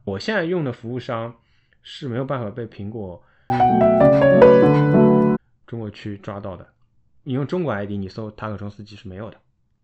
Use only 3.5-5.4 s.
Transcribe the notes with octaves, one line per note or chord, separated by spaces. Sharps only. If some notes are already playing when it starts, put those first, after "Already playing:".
Already playing: B2 G5
F#5
F#3 A3
E5
C#3 D5
C#5
F#3 A3
B4
D3
F#3 A3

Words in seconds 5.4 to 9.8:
中国区抓到的。你用中国 ID 你搜塔可冲司机是没有的，